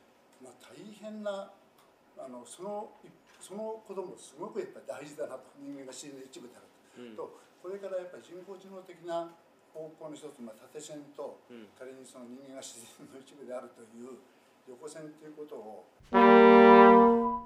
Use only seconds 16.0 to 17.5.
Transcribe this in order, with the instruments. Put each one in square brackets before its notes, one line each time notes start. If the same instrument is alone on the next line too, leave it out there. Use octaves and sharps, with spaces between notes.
[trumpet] G3 [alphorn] A#3 [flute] B5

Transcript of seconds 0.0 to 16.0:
まあ、大変なあのそのそのこともすごくやっぱり大事だなと人間が自然の一部であると。うん。とこれからやっぱり人工知能的な方向の一つ、まあ、縦線とうん。仮にその人間が自然の一部であるという横線ということを、